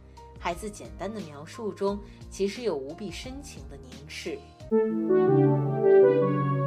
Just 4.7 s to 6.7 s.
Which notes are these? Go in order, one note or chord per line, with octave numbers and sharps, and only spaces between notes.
A3 A4
E3
D4 F#4
C#3 G4
A3 A4
E3 G4
D4 G4
C#3 B4
F#3 C#5
C#3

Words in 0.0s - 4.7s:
孩子简单的描述中，其实有无比深情的凝视。